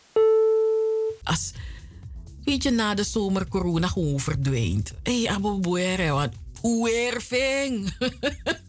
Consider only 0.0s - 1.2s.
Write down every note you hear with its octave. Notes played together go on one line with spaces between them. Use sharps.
A4